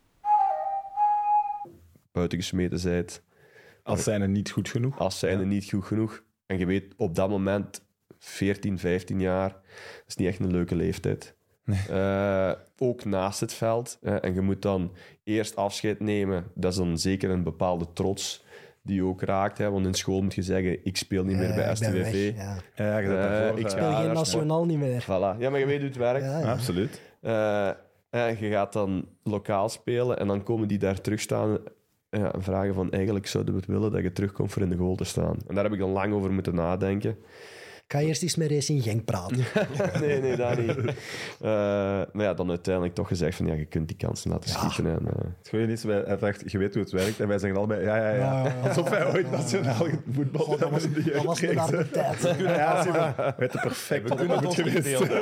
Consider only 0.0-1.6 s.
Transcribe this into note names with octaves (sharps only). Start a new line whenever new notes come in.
G#5
G5
D#5
G5
G#5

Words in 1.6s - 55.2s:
buiten gesmeten bent Als zijn er niet goed genoeg. als zijnde niet goed genoeg. En je weet op dat moment, 14, 15 jaar, dat is niet echt een leuke leeftijd. Eh, ook naast het veld. en je moet dan eerst afscheid nemen. Dat is dan zeker een bepaalde trots die je ook raakt. Hè, want in school moet je zeggen, ik speel niet meer Eh, bij STVV. weg, ja. Ja, Eh, ik eh, Ik speel Ja, geen nationaal niet meer. Voilà. Ja, maar je weet hoe het werkt. Ja, ja. Absoluut. Eh, en je gaat dan lokaal spelen en dan komen die daar terug staan ja, en vragen van eigenlijk zouden we het willen dat je terugkomt voor in de goal te staan. En daar heb ik dan lang over moeten nadenken. Ik ga eerst eens met Racing Genk praten. nee, nee, dat niet. Eh, maar ja, dan uiteindelijk toch gezegd van ja, je kunt die kansen laten schieten. En, eh, Het goede is, wij, hij vraagt, je weet hoe het werkt. En wij zeggen allebei, ja, ja, ja. Ja. Alsof wij ooit nationaal voetbal Oh, dat was, dat was een harde tijd. Ja, we weten perfect We kunnen het ons inbeelden.